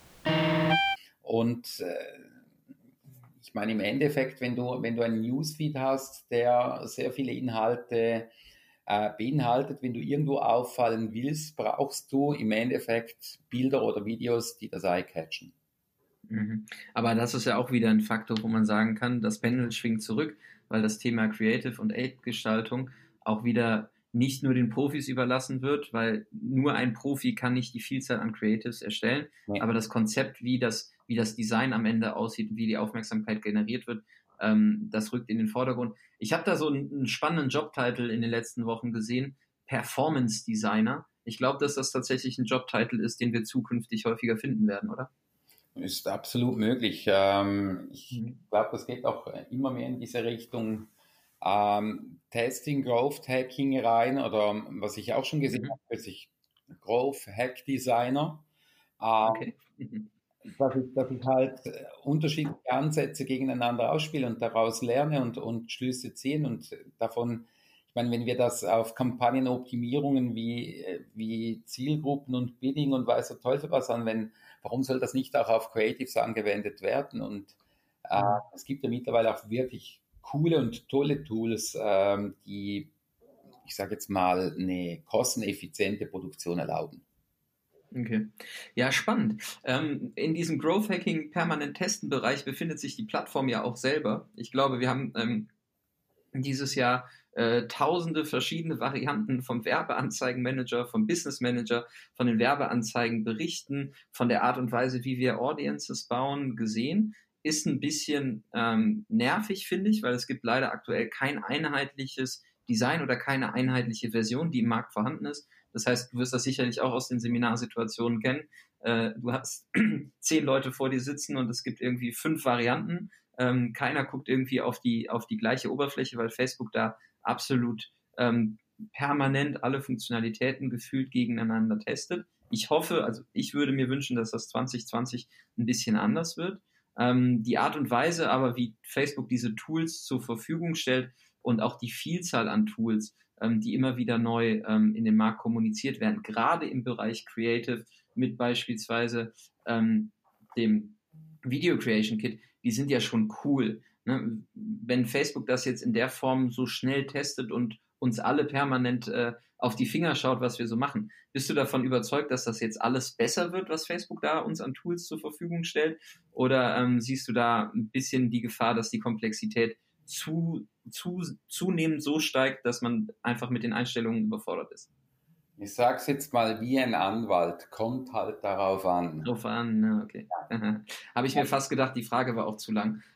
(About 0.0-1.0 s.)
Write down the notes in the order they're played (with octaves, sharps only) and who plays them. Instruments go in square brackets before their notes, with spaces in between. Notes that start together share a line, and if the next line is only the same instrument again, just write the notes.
[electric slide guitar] E3 D#4
[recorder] G5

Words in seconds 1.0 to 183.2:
Und äh, ich meine, im Endeffekt, wenn du, wenn du einen Newsfeed hast, der sehr viele Inhalte äh, beinhaltet, wenn du irgendwo auffallen willst, brauchst du im Endeffekt Bilder oder Videos, die das Eye catchen. Mhm. Aber das ist ja auch wieder ein Faktor, wo man sagen kann, das Pendel schwingt zurück, weil das Thema Creative und Aid-Gestaltung auch wieder nicht nur den Profis überlassen wird, weil nur ein Profi kann nicht die Vielzahl an Creatives erstellen, ja. aber das Konzept, wie das, wie das Design am Ende aussieht, wie die Aufmerksamkeit generiert wird, ähm, das rückt in den Vordergrund. Ich habe da so einen, einen spannenden Jobtitel in den letzten Wochen gesehen, Performance Designer. Ich glaube, dass das tatsächlich ein Jobtitel ist, den wir zukünftig häufiger finden werden, oder? Ist absolut möglich. Ähm, ich mhm. glaube, das geht auch immer mehr in diese Richtung ähm, Testing, Growth Hacking rein oder was ich auch schon gesehen mhm. habe, ist ich Growth Hack Designer. Ähm, okay. Dass ich, dass ich halt unterschiedliche Ansätze gegeneinander ausspiele und daraus lerne und, und Schlüsse ziehen und davon, ich meine, wenn wir das auf Kampagnenoptimierungen wie, wie Zielgruppen und Bidding und weiß der Teufel was anwenden, warum soll das nicht auch auf Creatives angewendet werden? Und äh, es gibt ja mittlerweile auch wirklich coole und tolle Tools, ähm, die, ich sage jetzt mal, eine kosteneffiziente Produktion erlauben. Okay. Ja, spannend. Ähm, in diesem Growth Hacking permanent testen Bereich befindet sich die Plattform ja auch selber. Ich glaube, wir haben ähm, dieses Jahr äh, tausende verschiedene Varianten vom Werbeanzeigenmanager, vom Business Manager, von den Werbeanzeigen berichten, von der Art und Weise, wie wir Audiences bauen, gesehen. ist ein bisschen ähm, nervig, finde ich, weil es gibt leider aktuell kein einheitliches Design oder keine einheitliche Version, die im Markt vorhanden ist. Das heißt, du wirst das sicherlich auch aus den Seminarsituationen kennen. Äh, du hast zehn Leute vor dir sitzen und es gibt irgendwie fünf Varianten. Ähm, keiner guckt irgendwie auf die, auf die gleiche Oberfläche, weil Facebook da absolut ähm, permanent alle Funktionalitäten gefühlt gegeneinander testet. Ich hoffe, also ich würde mir wünschen, dass das 2020 ein bisschen anders wird. Ähm, die Art und Weise aber, wie Facebook diese Tools zur Verfügung stellt und auch die Vielzahl an Tools, ähm, die immer wieder neu ähm, in den Markt kommuniziert werden, gerade im Bereich Creative mit beispielsweise ähm, dem Video Creation Kit, die sind ja schon cool. Ne? Wenn Facebook das jetzt in der Form so schnell testet und uns alle permanent äh, auf die Finger schaut, was wir so machen. Bist du davon überzeugt, dass das jetzt alles besser wird, was Facebook da uns an Tools zur Verfügung stellt? Oder ähm, siehst du da ein bisschen die Gefahr, dass die Komplexität zu, zu, zunehmend so steigt, dass man einfach mit den Einstellungen überfordert ist? Ich sag's jetzt mal wie ein Anwalt, kommt halt darauf an. Darauf an, ne, okay. Ja. Habe ich mir fast gedacht, die Frage war auch zu lang.